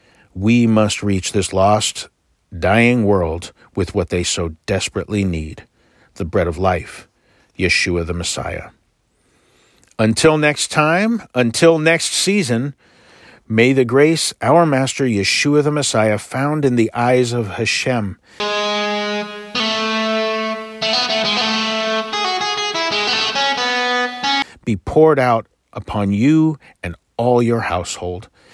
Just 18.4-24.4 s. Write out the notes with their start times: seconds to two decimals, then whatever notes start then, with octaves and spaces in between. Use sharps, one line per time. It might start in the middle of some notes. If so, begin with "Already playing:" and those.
Already playing: G#3
19.55 B3
19.60 A3
20.82 A3
20.93 B3
21.10 A3
21.25 G#3
21.37 B3
21.42 A3
22.13 G#4
22.25 F#4
22.41 G#4
22.57 G#4
22.74 E4
22.92 G#3
23.07 B3
23.13 A3
23.36 C#4
23.57 B3
24.24 C#4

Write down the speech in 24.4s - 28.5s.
be poured out upon you and all your household,